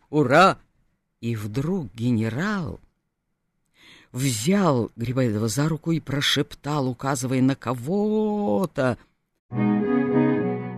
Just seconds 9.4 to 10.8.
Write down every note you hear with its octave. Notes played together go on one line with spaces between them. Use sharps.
B2 G#3 D#4
C#3 B3 G#4
C#3 B3 D#4 G#4
B2 F#3 B3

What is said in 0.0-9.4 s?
Ура! И вдруг генерал взял Грибоедова за руку и прошептал, указывая на кого-то.